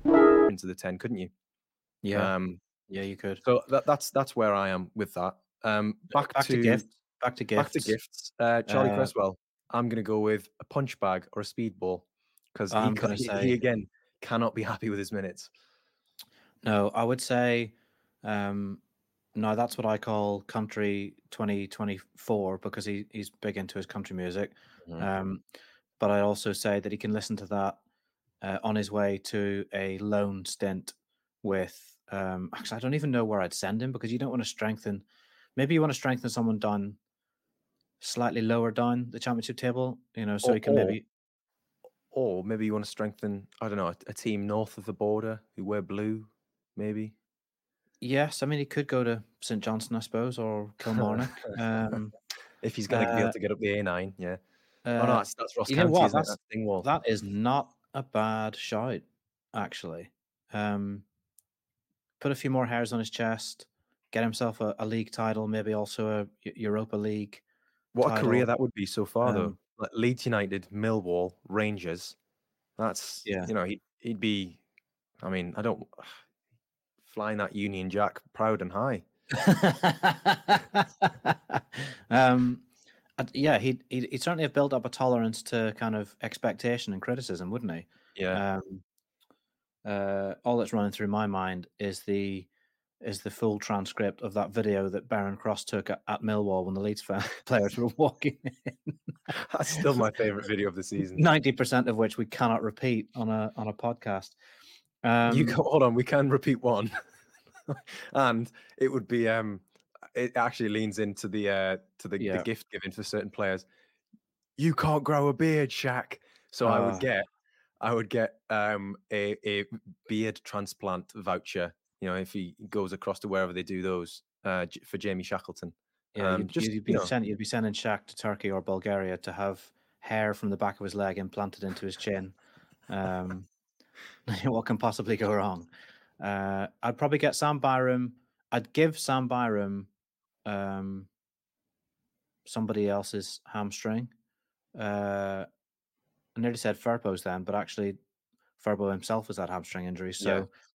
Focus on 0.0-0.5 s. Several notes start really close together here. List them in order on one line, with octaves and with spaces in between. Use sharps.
D4 E4 A#4 E5 G#4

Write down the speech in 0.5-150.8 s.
into the ten, couldn't you? Yeah, um, yeah, you could. So that, that's that's where I am with that. Um, back, back to, to gifts. Back to gifts. Back to gifts. Uh, Charlie uh, Cresswell. I'm going to go with a punch bag or a speedball because he, he, he, again cannot be happy with his minutes. No, I would say um, no. That's what I call country 2024 because he, he's big into his country music. Mm-hmm. Um, but I also say that he can listen to that uh, on his way to a loan stint with. Um, actually, I don't even know where I'd send him because you don't want to strengthen. Maybe you want to strengthen someone down slightly lower down the championship table, you know, so or, he can maybe. Or maybe you want to strengthen, I don't know, a, a team north of the border who wear blue, maybe. Yes, I mean he could go to St Johnstone, I suppose, or Kilmarnock. um, if he's going to uh, be able to get up the A9, yeah. Uh, oh no, that's, that's Ross you County, know what? That's, that, that is not a bad shout, actually. Um, put a few more hairs on his chest, get himself a, a league title, maybe also a Europa League what title. a career that would be so far, um, though. Like Leeds United, Millwall, Rangers. That's yeah. You know, he'd, he'd be. I mean, I don't flying that Union Jack proud and high. um, yeah, he'd, he'd, he'd certainly have built up a tolerance to kind of expectation and criticism, wouldn't he? Yeah. Um, uh, all that's running through my mind is the is the full transcript of that video that Baron Cross took at, at Millwall when the Leeds players were walking in. That's still my favorite video of the season. Ninety percent of which we cannot repeat on a on a podcast. Um, you can, hold on, we can repeat one, and it would be um, it actually leans into the uh to the, yeah. the gift giving for certain players. You can't grow a beard, Shaq. So uh, I would ah. get I would get um a, a beard transplant voucher you know, if he goes across to wherever they do those uh, for Jamie Shackleton. Yeah, um, you'd, just, you'd be you send, you'd be sending Shaq to Turkey or Bulgaria to have hair from the back of his leg implanted into his chin. Um, what can possibly go wrong? Uh, I'd probably get Sam Byram. I'd give Sam Byram um, somebody else's hamstring. Uh, I nearly said Firpo's then, but actually Firpo himself has had hamstring injuries. So